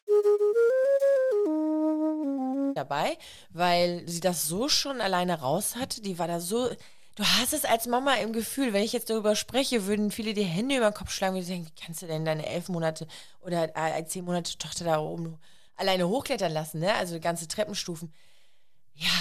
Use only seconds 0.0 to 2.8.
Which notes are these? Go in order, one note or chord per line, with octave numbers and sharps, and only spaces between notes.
G#4
G#4
G#4
A#4
C5
C#5
C#5
C5
G#4
D#4
C#4
C4
C#4